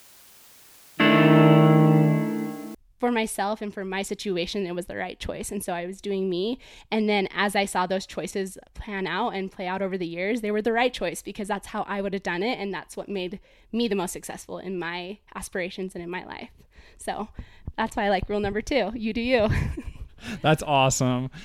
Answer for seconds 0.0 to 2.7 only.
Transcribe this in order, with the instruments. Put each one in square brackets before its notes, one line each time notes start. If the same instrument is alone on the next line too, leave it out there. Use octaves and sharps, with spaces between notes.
[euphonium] D#3 [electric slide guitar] A3 D4 E4